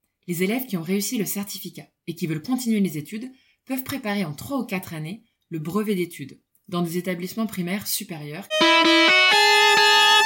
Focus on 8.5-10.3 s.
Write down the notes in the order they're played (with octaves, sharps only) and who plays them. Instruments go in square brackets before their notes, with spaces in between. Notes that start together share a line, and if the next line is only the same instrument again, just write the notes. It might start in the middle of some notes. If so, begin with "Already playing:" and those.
Already playing: [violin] D#5
[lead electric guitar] E4
[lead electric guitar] E4 [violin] D#5
[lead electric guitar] F#4
[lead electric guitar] G#4 [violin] A5
[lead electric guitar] G#4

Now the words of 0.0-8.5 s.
Les élèves qui ont réussi le certificat et qui veulent continuer les études peuvent préparer en trois ou quatre années le brevet d'études dans des établissements primaires supérieurs